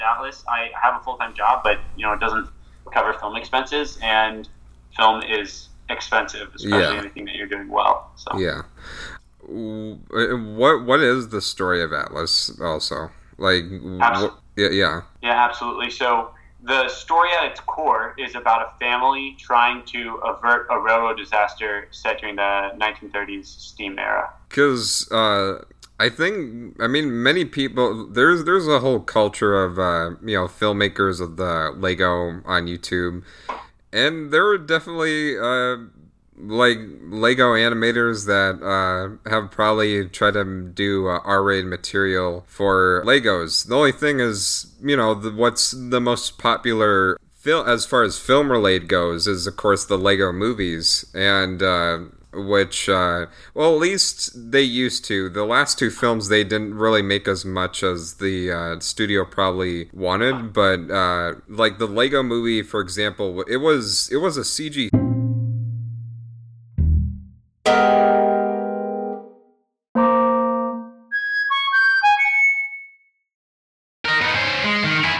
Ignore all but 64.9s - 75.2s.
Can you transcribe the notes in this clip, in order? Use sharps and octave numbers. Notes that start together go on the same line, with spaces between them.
A#2 C4 C#4
D#1
G#3 B3 G4 A#4
A#3 C5 A#5 D6
G#6
C#6
G6
G#5
C#7
A#4 D#5
B3 D#4
C#4 C5
G#3
D#3
E4 G#4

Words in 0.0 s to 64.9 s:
Atlas. I have a full-time job, but you know it doesn't cover film expenses, and film is expensive, especially Yeah. anything that you're doing well. So Yeah. What what is the story of Atlas? Also, like, Abs- wh- yeah, yeah. Yeah, absolutely. So the story at its core is about a family trying to avert a railroad disaster set during the 1930s steam era. Because uh, I think I mean many people there's there's a whole culture of uh, you know filmmakers of the Lego on YouTube, and there are definitely uh, like Lego animators that uh, have probably tried to do uh, R-rated material for Legos. The only thing is, you know, the, what's the most popular fil- as far as film related goes is of course the Lego movies and. Uh, which uh, well at least they used to. The last two films they didn't really make as much as the uh, studio probably wanted but uh, like the lego movie for example it was it was a cg